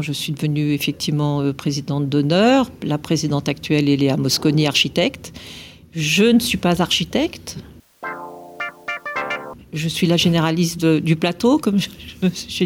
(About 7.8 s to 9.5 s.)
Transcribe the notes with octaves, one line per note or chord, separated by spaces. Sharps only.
F2 D3 F3 C5 E5
D5 F5
D5 F5
D5
D2 C3 G3 C5 E5
D5 F5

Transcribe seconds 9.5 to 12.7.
je suis la généraliste du plateau, comme j'ai